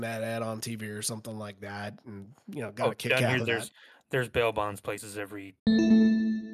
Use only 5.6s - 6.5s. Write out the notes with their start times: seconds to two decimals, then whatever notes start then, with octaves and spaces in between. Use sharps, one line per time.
5.67 A3
5.79 E4
5.90 A3